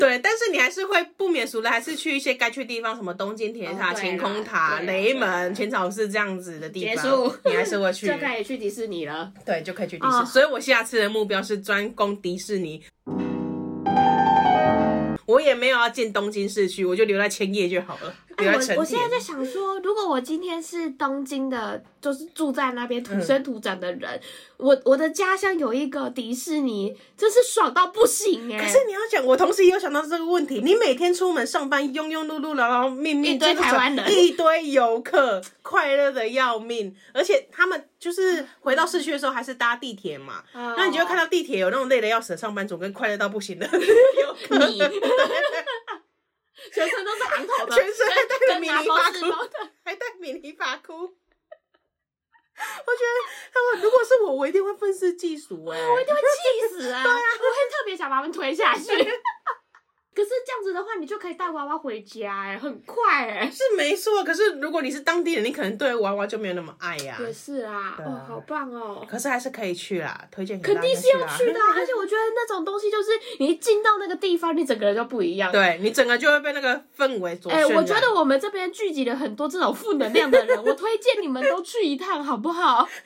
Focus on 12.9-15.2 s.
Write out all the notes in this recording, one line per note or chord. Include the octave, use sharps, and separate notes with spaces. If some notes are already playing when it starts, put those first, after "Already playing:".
F#2 D#3 G3 B3
G2 E3 G3 B3 G5
G5
A5
G5
A5
G5
F#5
D#5
D#2 D#3 A3 C4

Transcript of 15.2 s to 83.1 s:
我也没有要进东京市区，我就留在千叶就好了。哎、我我现在在想说，如果我今天是东京的，就是住在那边土生土长的人，嗯、我我的家乡有一个迪士尼，真是爽到不行哎！可是你要讲，我同时也有想到这个问题：你每天出门上班，庸庸碌碌，然后命命一堆台湾人，一堆游客，快乐的要命，而且他们就是回到市区的时候还是搭地铁嘛，那、嗯、你就会看到地铁有那种累的要死的上班族，跟快乐到不行的 游客。你全身都是行头的，全身还带着米妮发箍，还带米妮发箍。我觉得他们如果是我，我一定会愤世嫉俗哎，我一定会气死啊！对啊，我会特别想把他们推下去。可是这样子的话，你就可以带娃娃回家哎，很快哎，是没错。可是如果你是当地人，你可能对娃娃就没有那么爱呀。也是啊，哦，好棒哦。可是还是可以去啦，推荐。肯定是要去的，而且我觉得那种东西就是你一进到那个地方，你整个人就不一样。对，你整个就会被那个氛围所。哎，我觉得我们这边聚集了很多这种负能量的人，我推荐你们都去一趟，好不好？